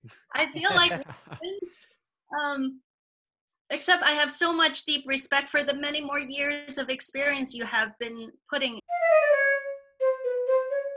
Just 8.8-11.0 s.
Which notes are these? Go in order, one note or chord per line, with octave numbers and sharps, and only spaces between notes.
F5
E5
D#5
D5
C#5
C5
B4
C5
C#5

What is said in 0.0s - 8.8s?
I feel like um, except I have so much deep respect for the many more years of experience you have been putting